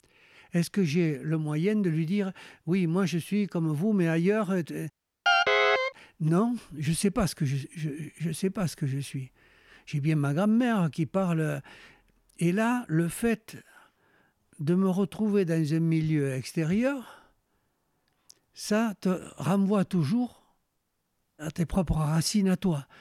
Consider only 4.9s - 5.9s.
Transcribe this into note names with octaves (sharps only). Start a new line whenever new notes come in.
F5 G5 F6
G#4 C5 E5 F#5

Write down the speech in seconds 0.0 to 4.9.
Est-ce que j'ai le moyen de lui dire oui, moi je suis comme vous, mais ailleurs euh,